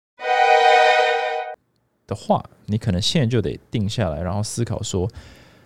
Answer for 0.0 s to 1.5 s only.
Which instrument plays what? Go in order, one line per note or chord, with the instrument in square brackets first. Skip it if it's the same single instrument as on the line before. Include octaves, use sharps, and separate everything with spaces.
[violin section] A#4 B4 D#5 F#5 G5